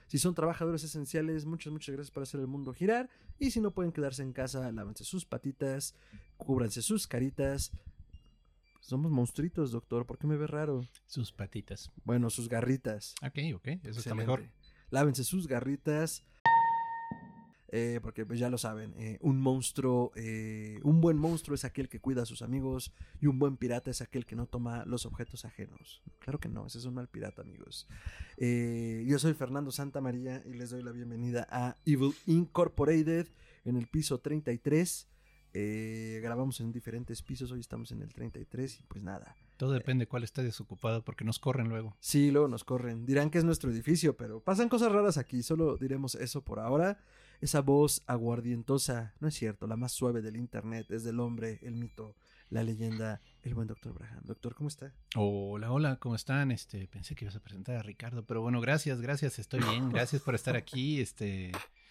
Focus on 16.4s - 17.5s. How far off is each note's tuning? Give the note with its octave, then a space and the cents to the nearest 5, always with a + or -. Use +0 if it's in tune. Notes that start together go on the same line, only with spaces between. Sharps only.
A#5 -30